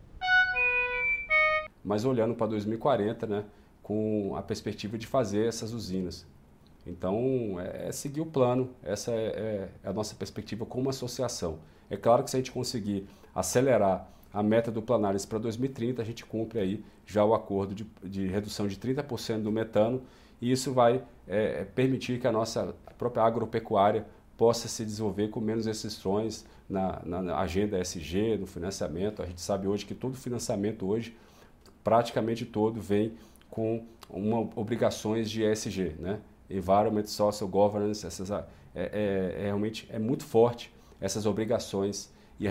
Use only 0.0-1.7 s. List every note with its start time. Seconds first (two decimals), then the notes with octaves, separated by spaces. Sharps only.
0.22 F#5 F#6
0.55 B4 D#7
0.93 D7
1.30 D#5 C#7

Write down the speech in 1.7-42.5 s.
mas olhando para 2040, né? com a perspectiva de fazer essas usinas. Então, é, é seguir o plano, essa é, é, a nossa perspectiva como associação. É claro que se a gente conseguir acelerar a meta do Planares para 2030, a gente cumpre aí já o acordo de, de redução de 30% do metano e isso vai é, permitir que a nossa própria agropecuária possa se desenvolver com menos restrições na, na, agenda SG, no financiamento. A gente sabe hoje que todo financiamento hoje, praticamente todo, vem com uma, obrigações de ESG, né? Environment, Social Governance, essas, é, é, é, realmente é muito forte essas obrigações e a